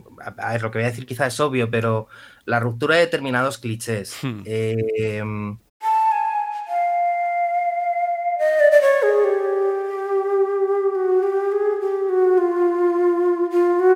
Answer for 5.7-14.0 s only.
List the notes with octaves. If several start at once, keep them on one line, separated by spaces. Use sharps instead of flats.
A5
G#5
F5
D#5
D5
D5
C#5
G#4
G4
F#4
G4
G#4
G4
F#4
F4
F4
F#4